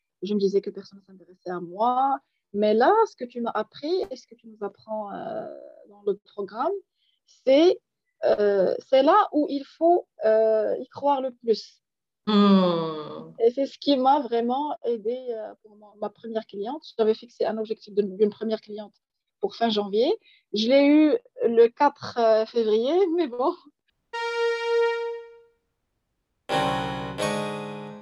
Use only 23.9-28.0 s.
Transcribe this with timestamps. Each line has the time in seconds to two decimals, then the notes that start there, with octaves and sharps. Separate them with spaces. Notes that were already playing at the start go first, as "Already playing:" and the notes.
24.13 A#4
26.49 C2 F#2 D3 F#3 C4
27.18 G#2 D3 D#4 C#6